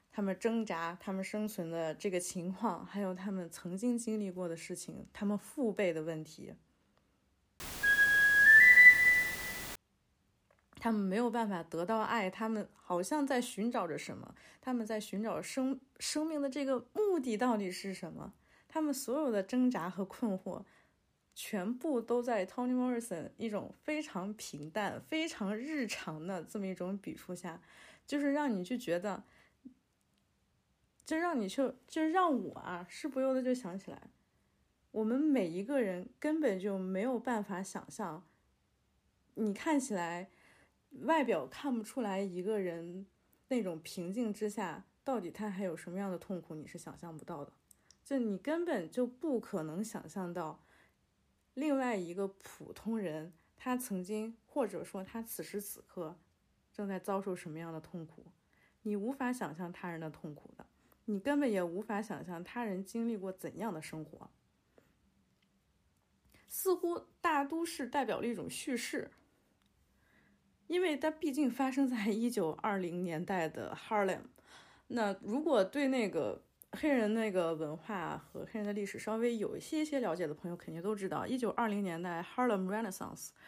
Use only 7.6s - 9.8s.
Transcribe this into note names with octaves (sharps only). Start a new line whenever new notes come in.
G#6
A6
B6
B6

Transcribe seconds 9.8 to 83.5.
他们没有办法得到爱，他们好像在寻找着什么，他们在寻找生生命的这个目的到底是什么？他们所有的挣扎和困惑，全部都在 Tony Morrison 一种非常平淡、非常日常的这么一种笔触下，就是让你去觉得。就让你去，就让我啊，是不由得就想起来，我们每一个人根本就没有办法想象，你看起来外表看不出来一个人那种平静之下，到底他还有什么样的痛苦，你是想象不到的。就你根本就不可能想象到，另外一个普通人，他曾经或者说他此时此刻正在遭受什么样的痛苦，你无法想象他人的痛苦的。你根本也无法想象他人经历过怎样的生活。似乎大都市代表了一种叙事，因为它毕竟发生在 一九二零年代的 Harlem。那如果对那个黑人那个文化和黑人的历史稍微有一些些了解的朋友，肯定都知道，一九二零年代 Harlem Renaissance